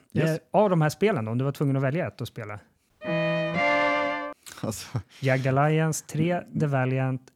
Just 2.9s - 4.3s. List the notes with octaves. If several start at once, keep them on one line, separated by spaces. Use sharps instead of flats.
E3 D#5
D4 C5 D5 F5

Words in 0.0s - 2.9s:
Yes. Eh, av de här spelen då, om du var tvungen att välja ett att spela?